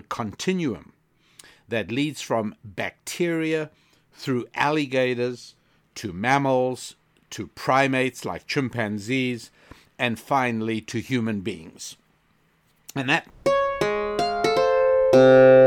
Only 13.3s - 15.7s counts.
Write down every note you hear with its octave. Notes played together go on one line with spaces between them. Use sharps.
C#5
G#3
F5
A4
C5
C3